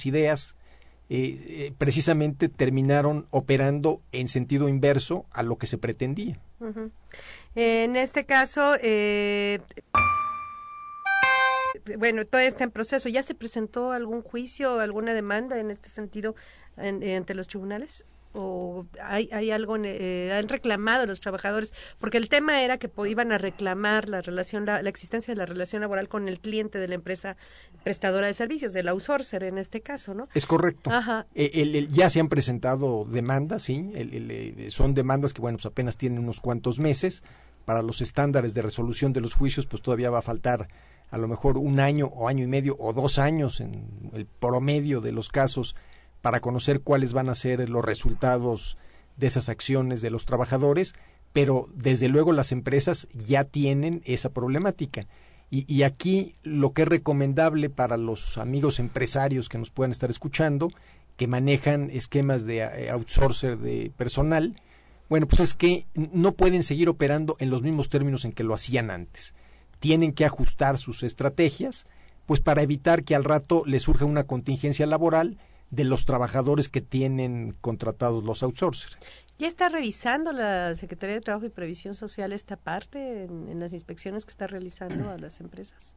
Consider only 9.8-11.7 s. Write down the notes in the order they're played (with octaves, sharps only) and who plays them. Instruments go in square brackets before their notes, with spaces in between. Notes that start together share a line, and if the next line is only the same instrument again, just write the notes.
[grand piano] D6 D7
[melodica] G5
[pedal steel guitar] C5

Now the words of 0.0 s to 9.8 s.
ideas, eh, eh, precisamente terminaron operando en sentido inverso a lo que se pretendía. En este caso, eh,